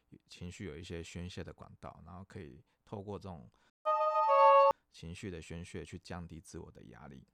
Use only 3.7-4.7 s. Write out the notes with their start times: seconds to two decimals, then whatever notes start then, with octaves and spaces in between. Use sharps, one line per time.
3.86 D#5 A5
4.00 D#5
4.14 D#5
4.29 C#5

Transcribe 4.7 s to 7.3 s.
情绪的宣泄去降低自我的压力。